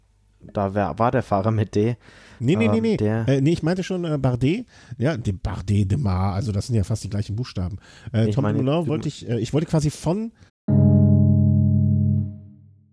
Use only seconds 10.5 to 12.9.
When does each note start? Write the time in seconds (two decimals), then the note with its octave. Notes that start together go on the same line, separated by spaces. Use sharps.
10.68 G2 C#3 G#3